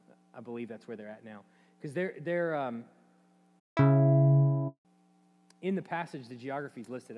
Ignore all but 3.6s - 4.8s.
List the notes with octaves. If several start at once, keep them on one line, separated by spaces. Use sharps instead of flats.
C#3 E4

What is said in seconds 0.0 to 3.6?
I believe that's where they're at now. Because they're, they're um,